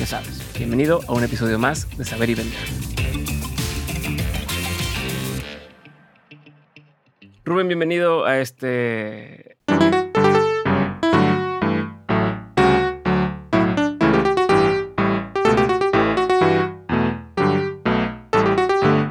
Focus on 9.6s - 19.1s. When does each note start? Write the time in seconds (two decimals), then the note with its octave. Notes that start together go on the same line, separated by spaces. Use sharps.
9.68 F#2 E3 G3 D4
9.81 E4
9.92 F#4
10.15 G2 D3 G3 A4
10.24 G4
10.35 A4
10.65 G1 F#2 C#3 G3
11.03 E4
11.13 G2 D3 F#3 A3 F#4
11.61 G2 E3 A3
12.09 A1 A2 F#3 A3
12.57 D2 C#3 G3 F#4
13.05 D2 D3 F#3
13.53 B1 A2 F#3 E4
13.77 D4
14.01 C#2 C#3 E3 A3 E4
14.14 G4
14.25 G4
14.37 F#4
14.49 A1 G2 E3 G4
14.98 A1 A2 G3
15.36 G4
15.45 C#2 B2 A3 A4
15.57 G4
15.69 F#4
15.81 G4
15.93 A1 A2 E3 A3 G4
16.17 F#4
16.30 F#4
16.41 G2 E3 G3
16.89 E2 B2 A3
17.37 G2 D3 F#3 G4
17.85 B1 B2 A3
18.33 A1 A2 G3 A4
18.46 G4
18.58 F#4
18.69 G4
18.82 G1 G2 D3 A3